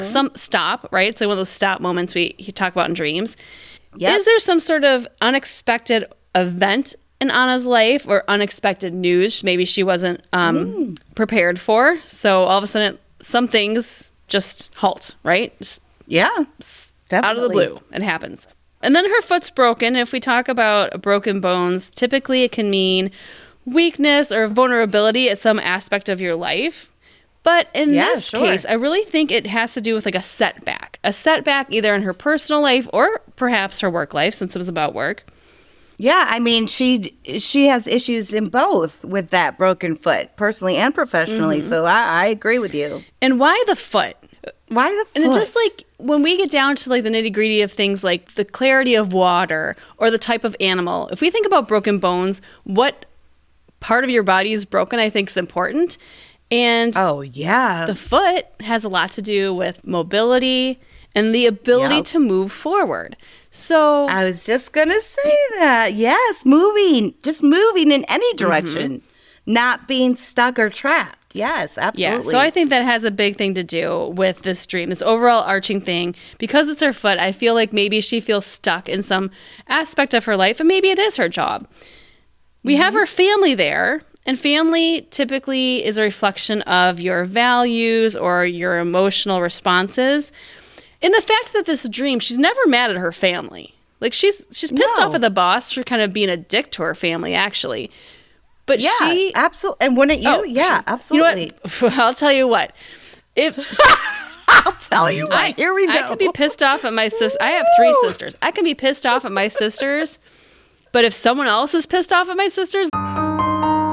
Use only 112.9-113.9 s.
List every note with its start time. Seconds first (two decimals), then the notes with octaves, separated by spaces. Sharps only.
112.93 G2 D#6
113.16 D#4 D#6
113.39 D#4 C6
113.62 D#4 A#5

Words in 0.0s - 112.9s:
some stop, right? It's like one of those stop moments we talk about in dreams. Yep. Is there some sort of unexpected event in Ana's life or unexpected news maybe she wasn't um, prepared for? So all of a sudden, some things just halt, right? Just Yeah. out of the blue. It happens. And then her foot's broken. If we talk about broken bones, typically it can mean weakness or vulnerability at some aspect of your life. But in Yeah, this sure. case, I really think it has to do with like a setback. A setback either in her personal life or perhaps her work life, since it was about work. Yeah, I mean she she has issues in both with that broken foot, personally and professionally. Mm-hmm. So I, I agree with you. And why the foot? Why the And foot? it's just like when we get down to like the nitty gritty of things like the clarity of water or the type of animal, if we think about broken bones, what part of your body is broken, I think is important. And oh yeah, the foot has a lot to do with mobility and the ability Yep. to move forward. So I was just gonna say that. Yes, moving, just moving in any mm-hmm. direction, not being stuck or trapped. Yes, absolutely. Yeah, so I think that has a big thing to do with this dream, this overall arching thing. Because it's her foot, I feel like maybe she feels stuck in some aspect of her life, and maybe it is her job. We have mm-hmm. her family there, and family typically is a reflection of your values or your emotional responses. In the fact that this dream, she's never mad at her family. Like she's she's pissed No. off at the boss for kind of being a dick to her family, actually. But yeah, she absolutely. And wouldn't you? Oh, yeah, You absolutely. know what? I'll tell you what. If I'll tell you what. I, Here we go. I could be pissed off at my sis. I have three sisters. I can be pissed off at my sisters, but if someone else is pissed off at my sisters,